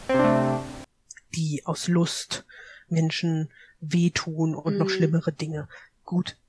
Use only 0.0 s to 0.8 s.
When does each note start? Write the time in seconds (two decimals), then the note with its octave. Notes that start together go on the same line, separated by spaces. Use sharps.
0.09 C4
0.14 C3
0.19 D4
0.24 A3